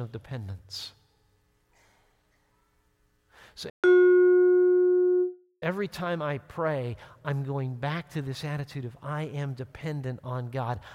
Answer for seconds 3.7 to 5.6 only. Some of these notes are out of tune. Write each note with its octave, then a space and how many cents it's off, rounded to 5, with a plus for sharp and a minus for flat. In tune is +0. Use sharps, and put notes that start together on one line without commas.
F#4 -40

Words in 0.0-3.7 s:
of dependence. So